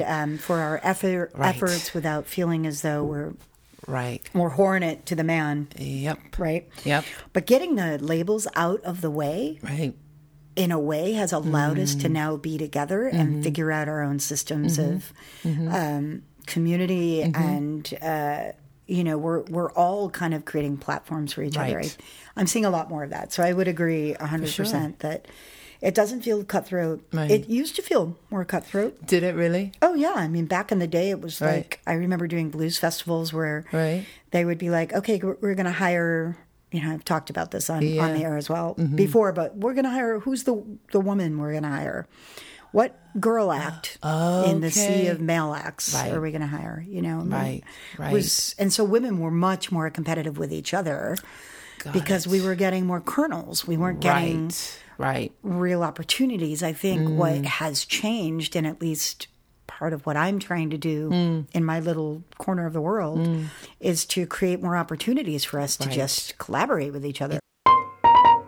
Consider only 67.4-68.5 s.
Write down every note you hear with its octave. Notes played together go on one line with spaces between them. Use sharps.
C6
A#5
B5
A#5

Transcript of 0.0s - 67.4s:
get paid um, for our effort, Right. efforts without feeling as though we're right. or hornet to the man, Yep. right? Yep. But getting the labels out of the way, Right. in a way, has allowed us Mm-hmm. to now be together and figure out our own systems of Mm-hmm. um, community, and uh, you know, we're we're all kind of creating platforms for each other. Right. I, I'm seeing a lot more of that, so I would agree hundred percent that. It doesn't feel cutthroat. Right. It used to feel more cutthroat. Did it really? Oh yeah, I mean back in the day it was Right. like I remember doing blues festivals where Right. they would be like, "Okay, we're, we're going to hire." You know, I've talked about this on, Yeah. on the air as well mm-hmm. before, but we're going to hire who's the the woman we're going to hire? What girl act in the sea of male acts Right. are we going to hire? You know, Right, right. Was and so women were much more competitive with each other Got because it. we were getting more kernels. We weren't getting Right. Right. real opportunities. I think Mm. what has changed, and at least part of what I'm trying to do Mm. in my little corner of the world, is to create more opportunities for us to just collaborate with each other.